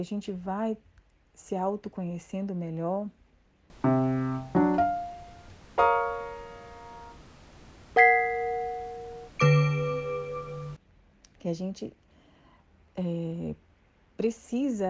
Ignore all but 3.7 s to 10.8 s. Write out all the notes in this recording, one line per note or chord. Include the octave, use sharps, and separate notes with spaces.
C3
F#3 D4
F5
A#4 C#5 F5 A#5 C#6 D#6
A#4 F#5 G#6 B6 C7
D3 B4 D6 D7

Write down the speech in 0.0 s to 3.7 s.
gente vai se autoconhecendo melhor,